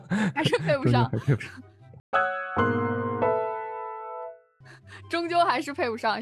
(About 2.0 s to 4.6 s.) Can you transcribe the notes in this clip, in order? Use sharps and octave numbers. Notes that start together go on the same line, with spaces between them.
C#5 F#5 D#6 E6 F#6 G#6
G#2 B2 A#3 C6 F#6
A4 B4 E5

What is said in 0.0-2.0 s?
还是配不 上，配不上，